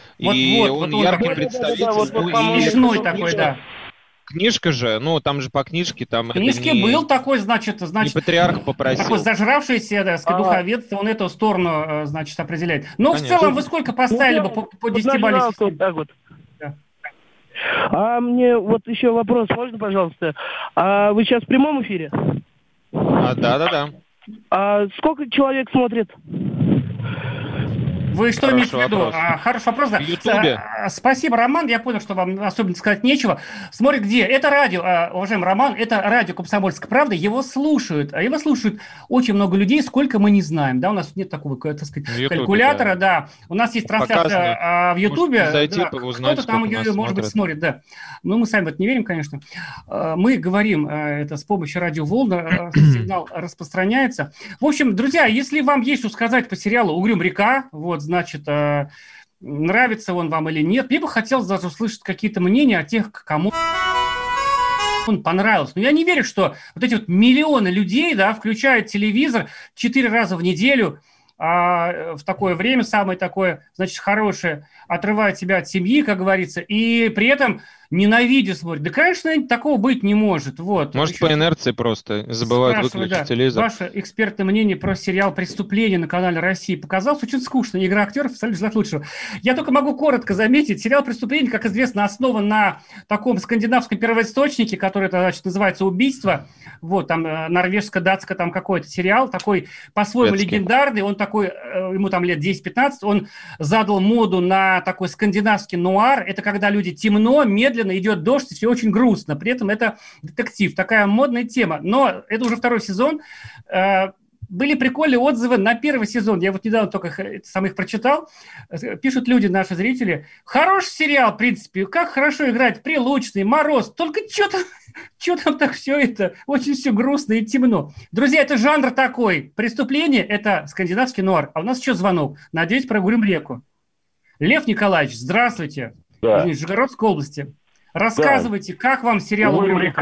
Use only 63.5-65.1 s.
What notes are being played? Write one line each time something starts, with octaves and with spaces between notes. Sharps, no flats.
E4
F#4
B4
B4
C#5
B4
G#4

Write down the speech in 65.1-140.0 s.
он понравился. Но я не верю, что вот эти вот миллионы людей, да, включают телевизор четыре раза в неделю, а, в такое время, самое такое, значит, хорошее, отрывает себя от семьи, как говорится, и при этом ненавидя смотрит. Да, конечно, такого быть не может. Вот. Может, Еще по инерции просто забывают выключить да, телевизор. Ваше экспертное мнение про сериал «Преступление» на канале России показалось очень скучно. Игра актеров абсолютно желать лучшего. Я только могу коротко заметить. Сериал «Преступление», как известно, основан на таком скандинавском первоисточнике, который, это, значит, называется «Убийство». Вот, там э, норвежско-датско там какой-то сериал, такой по-своему легендарный. Он такой, э, ему там лет 10-15, он задал моду на такой скандинавский нуар. Это когда люди темно, медленно, идет дождь, и все очень грустно. При этом это детектив, такая модная тема. Но это уже второй сезон. Э, Были прикольные отзывы на первый сезон. Я вот недавно только сам их прочитал. Э, Пишут люди, наши зрители. Хороший сериал, в принципе. Как хорошо играть. Прилучный, Мороз. Только что там, что там так все это? Очень все грустно и темно. Друзья, это жанр такой. Преступление– это скандинавский нуар. А у нас еще звонок. Надеюсь, прогулим реку. Лев Николаевич, здравствуйте. Да. из Нижегородской области. Рассказывайте, как вам сериал «Уголь «Уголь река»?